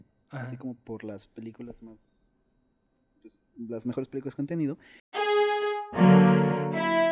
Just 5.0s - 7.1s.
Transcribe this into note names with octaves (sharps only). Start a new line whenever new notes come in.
G#4
D3 F#3 A#3
E4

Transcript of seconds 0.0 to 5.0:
así como por las películas más las mejores películas que han tenido.